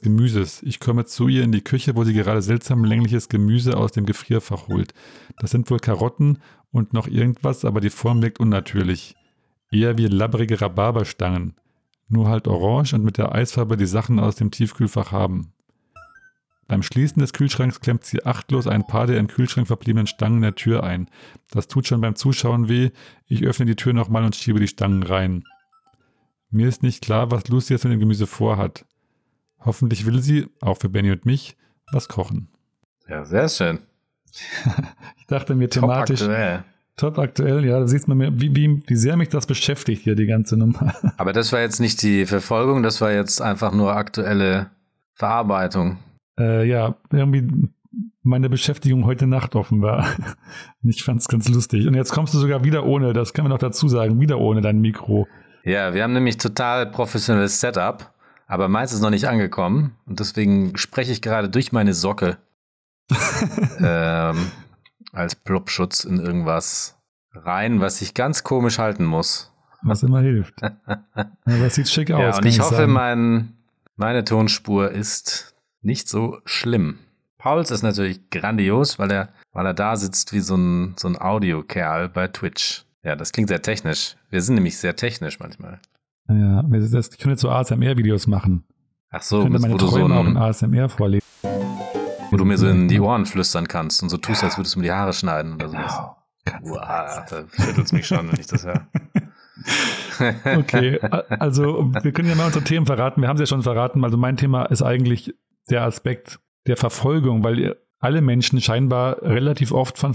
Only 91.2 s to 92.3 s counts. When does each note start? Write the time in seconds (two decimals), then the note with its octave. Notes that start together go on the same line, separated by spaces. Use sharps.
91.44 G2 C#3 A#3 B3 F5
91.60 B2 A5
91.77 C5 F5 F#5
91.94 C4 D4 D#4 G#4 A#4 C5
92.07 D5
92.19 C4 A5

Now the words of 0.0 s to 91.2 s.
Gemüses. Ich komme zu ihr in die Küche, wo sie gerade seltsam längliches Gemüse aus dem Gefrierfach holt. Das sind wohl Karotten und noch irgendwas, aber die Form wirkt unnatürlich. Eher wie labbrige Rhabarberstangen. Nur halt orange und mit der Eisfarbe die Sachen aus dem Tiefkühlfach haben. Beim Schließen des Kühlschranks klemmt sie achtlos ein paar der im Kühlschrank verbliebenen Stangen der Tür ein. Das tut schon beim Zuschauen weh. Ich öffne die Tür nochmal und schiebe die Stangen rein. Mir ist nicht klar, was Lucy jetzt mit dem Gemüse vorhat. Hoffentlich will sie, auch für Benny und mich, was kochen. Ja, sehr schön. Ich dachte mir Top thematisch aktuell. top aktuell, ja, da siehst man mir, wie, wie, wie sehr mich das beschäftigt hier, die ganze Nummer. Aber das war jetzt nicht die Verfolgung, das war jetzt einfach nur aktuelle Verarbeitung. äh, ja, irgendwie meine Beschäftigung heute Nacht offen war. Ich fand's ganz lustig. Und jetzt kommst du sogar wieder ohne, das kann man noch dazu sagen, wieder ohne dein Mikro. Ja, wir haben nämlich total professionelles Setup, aber meins ist noch nicht angekommen und deswegen spreche ich gerade durch meine Socke ähm, als Plopschutz in irgendwas rein, was ich ganz komisch halten muss. Was immer hilft. Aber es sieht schick aus. Ja, und ich hoffe, mein, meine Tonspur ist nicht so schlimm. Pauls ist natürlich grandios, weil er, weil er da sitzt wie so ein, so ein Audiokerl bei Twitch. Ja, das klingt sehr technisch. Wir sind nämlich sehr technisch manchmal. Ja, ich könnte so ASMR-Videos machen. Ach so, könnte meine wo du so Träume auch in ein, ASMR vorlesen.